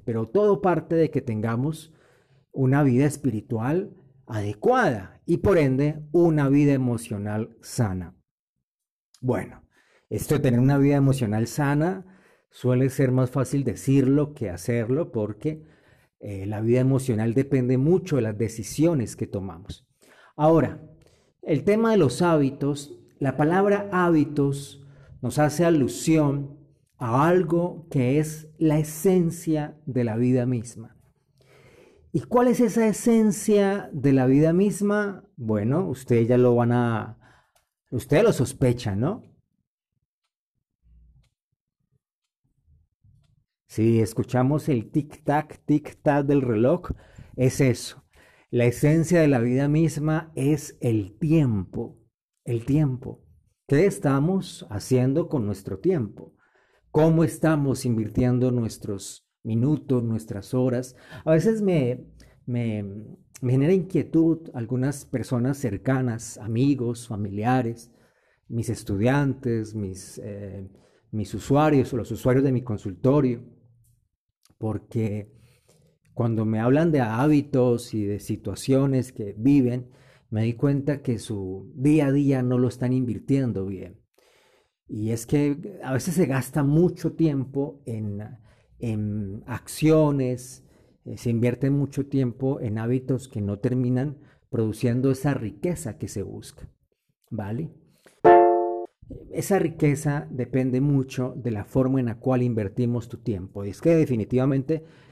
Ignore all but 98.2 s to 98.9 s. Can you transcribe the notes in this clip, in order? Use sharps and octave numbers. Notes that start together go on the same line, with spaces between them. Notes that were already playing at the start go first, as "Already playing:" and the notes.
F4 A4 C#5 F5 A5